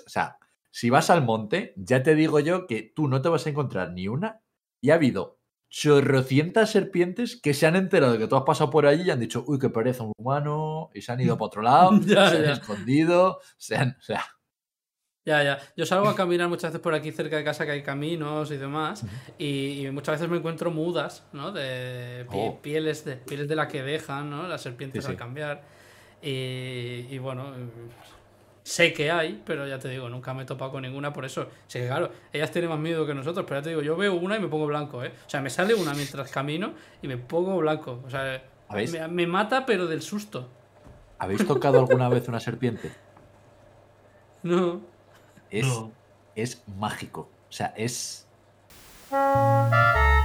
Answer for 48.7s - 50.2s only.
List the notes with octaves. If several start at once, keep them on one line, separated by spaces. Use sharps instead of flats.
C#4
A#2
D5 E5 F5
C#2 A4 A#5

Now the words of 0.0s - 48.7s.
O sea, si vas al monte, ya te digo yo que tú no te vas a encontrar ni una. Y ha habido chorrocientas serpientes que se han enterado de que tú has pasado por allí y han dicho, uy, que pereza un humano, y se han ido para otro lado, Ya, se han ya. escondido, se han. O sea, Ya, ya. Yo salgo a caminar muchas veces por aquí cerca de casa que hay caminos y demás. y, y muchas veces me encuentro mudas, ¿no? De pi- Oh. pieles, de pieles de la que dejan, ¿no? Las serpientes Sí, sí. al cambiar. Y, y bueno, sé que hay, pero ya te digo, nunca me he topado con ninguna por eso. Sé que claro, ellas tienen más miedo que nosotros, pero ya te digo, yo veo una y me pongo blanco, ¿eh? O sea, me sale una mientras camino y me pongo blanco. O sea, me, me mata, pero del susto. ¿habéis tocado alguna vez una serpiente? No. Es, No. es mágico. O sea, es.